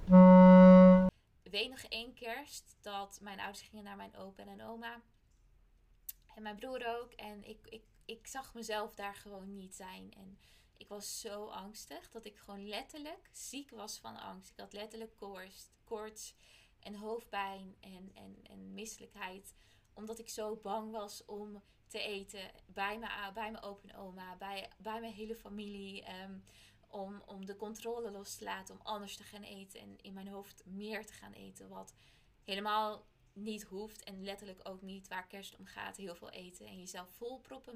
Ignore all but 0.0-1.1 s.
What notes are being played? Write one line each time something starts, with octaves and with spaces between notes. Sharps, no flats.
F#3